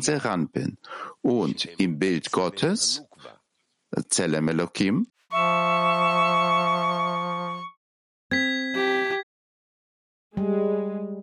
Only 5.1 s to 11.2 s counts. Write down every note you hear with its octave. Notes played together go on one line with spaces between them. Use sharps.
F3 E5 C#6
C4 G#6 B6
G4
G3 G#3